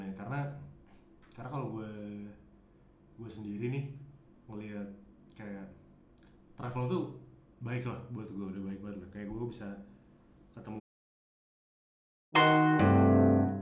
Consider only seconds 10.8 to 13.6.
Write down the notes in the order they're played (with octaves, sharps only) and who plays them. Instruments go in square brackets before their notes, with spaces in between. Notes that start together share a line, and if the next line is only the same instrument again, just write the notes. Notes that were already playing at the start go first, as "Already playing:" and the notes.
[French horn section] D#3 [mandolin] F#4 C6
[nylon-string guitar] G2 [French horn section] C3 A3